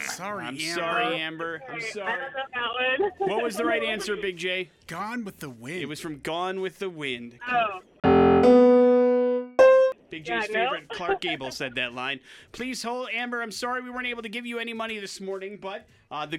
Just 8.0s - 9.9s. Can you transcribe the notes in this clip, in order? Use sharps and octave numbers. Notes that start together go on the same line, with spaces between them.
F1
B3
C5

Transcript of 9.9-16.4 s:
Big Yeah, J's no. favorite, Clark Gable, said that line. Please hold, Amber. I'm sorry we weren't able to give you any money this morning, but uh, the